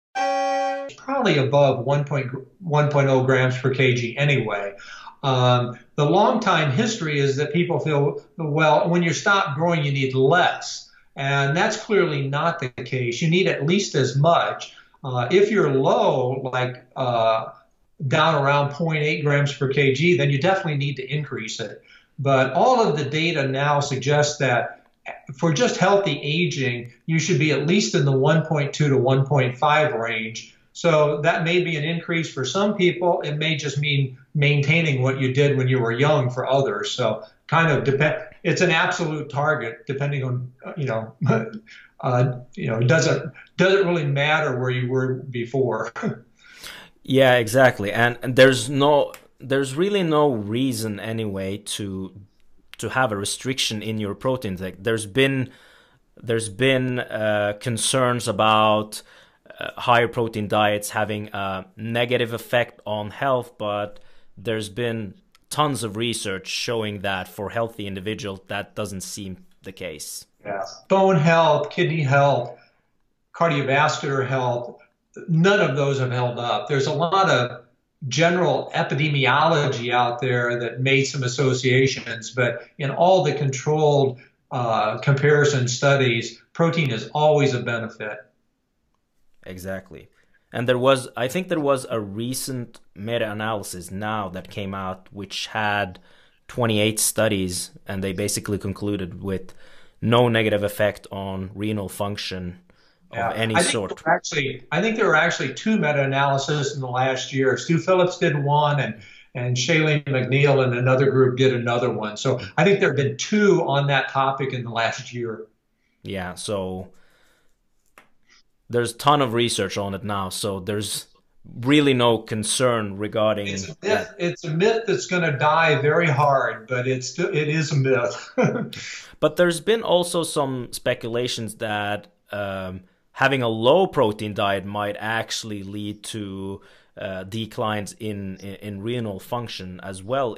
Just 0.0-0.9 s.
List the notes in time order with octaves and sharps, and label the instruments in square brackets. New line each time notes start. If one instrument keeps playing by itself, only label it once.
[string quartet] C#4 [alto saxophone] G5